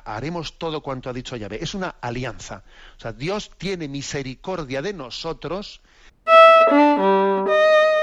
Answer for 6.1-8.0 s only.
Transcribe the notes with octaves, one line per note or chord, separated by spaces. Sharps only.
E5
D4
G3
D#5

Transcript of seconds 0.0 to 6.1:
Haremos todo cuanto ha dicho Yahvé. Es una alianza. O sea, Dios tiene misericordia de nosotros